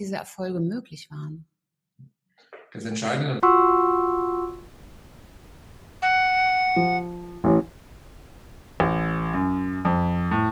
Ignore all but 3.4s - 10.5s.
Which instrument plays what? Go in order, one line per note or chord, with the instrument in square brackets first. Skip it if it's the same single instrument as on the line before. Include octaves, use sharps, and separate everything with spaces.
[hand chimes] F4 F#4 F#5 C6 C#6 E6
[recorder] F#5
[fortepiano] F3
A1 E3 C#4
[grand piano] A1
F#2
F2
A2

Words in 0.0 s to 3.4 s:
diese Erfolge möglich waren? Das Entscheidende